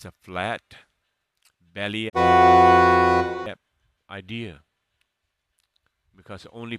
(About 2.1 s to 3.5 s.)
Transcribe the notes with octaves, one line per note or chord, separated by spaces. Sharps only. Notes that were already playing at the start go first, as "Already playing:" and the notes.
F2 F#4 B4 F#5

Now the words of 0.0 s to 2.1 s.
a flat, belly